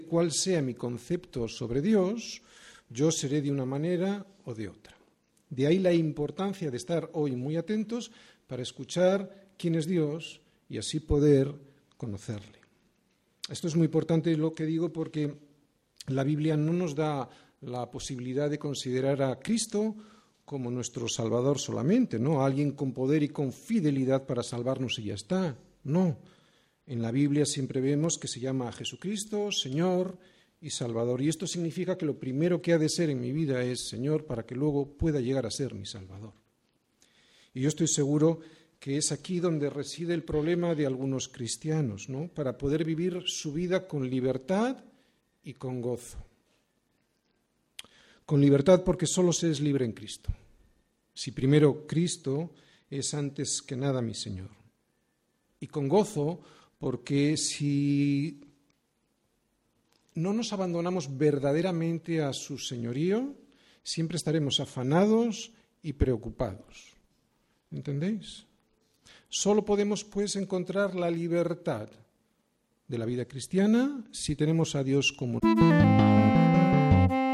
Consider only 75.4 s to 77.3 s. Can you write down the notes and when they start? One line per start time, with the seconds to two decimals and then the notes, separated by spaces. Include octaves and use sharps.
75.42 A3 E4
75.56 E3 E4
75.71 D4
75.79 G#2 C4
75.98 G#2
76.17 A3
76.35 E3
76.54 F#3
76.72 D3
76.91 F#2
77.09 C4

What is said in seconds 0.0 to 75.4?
cuál sea mi concepto sobre Dios, yo seré de una manera o de otra. De ahí la importancia de estar hoy muy atentos para escuchar quién es Dios y así poder conocerle. Esto es muy importante lo que digo porque la Biblia no nos da la posibilidad de considerar a Cristo como nuestro Salvador solamente, ¿no? Alguien con poder y con fidelidad para salvarnos y ya está. No. En la Biblia siempre vemos que se llama a Jesucristo Señor y Salvador. Y esto significa que lo primero que ha de ser en mi vida es Señor para que luego pueda llegar a ser mi Salvador. Y yo estoy seguro que es aquí donde reside el problema de algunos cristianos, ¿no? Para poder vivir su vida con libertad y con gozo. Con libertad porque solo se es libre en Cristo. Si primero Cristo es antes que nada mi Señor. Y con gozo porque si no nos abandonamos verdaderamente a su señorío, siempre estaremos afanados y preocupados. ¿Entendéis? Solo podemos, pues, encontrar la libertad de la vida cristiana si tenemos a Dios como